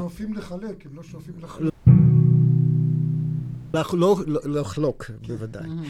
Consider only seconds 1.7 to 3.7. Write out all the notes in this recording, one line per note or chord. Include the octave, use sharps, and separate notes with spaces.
B2 D#3 F#3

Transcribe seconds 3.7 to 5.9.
לח... לא, לא, לחלוק, בוודאי.